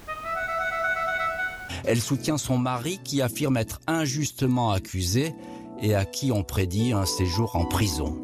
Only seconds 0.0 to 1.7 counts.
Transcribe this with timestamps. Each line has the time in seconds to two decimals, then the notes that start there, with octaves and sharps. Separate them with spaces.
0.08 D#5
0.24 E5
0.36 F#5
0.48 E5
0.59 F#5
0.71 E5
0.84 F#5
0.96 E5
1.07 F#5
1.19 E5
1.38 F#5